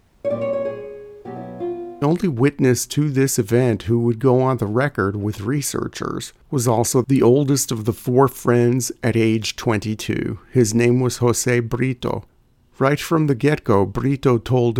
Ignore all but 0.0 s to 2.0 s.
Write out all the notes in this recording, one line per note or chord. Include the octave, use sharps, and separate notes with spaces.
C#5
A#2 G3 C4 D5
C#5
C#5
G#4
B2 F#3 B3 G4
E4
F4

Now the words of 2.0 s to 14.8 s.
only witness to this event who would go on the record with researchers was also the oldest of the four friends at age 22. His name was Jose Brito. Right from the get go, Brito told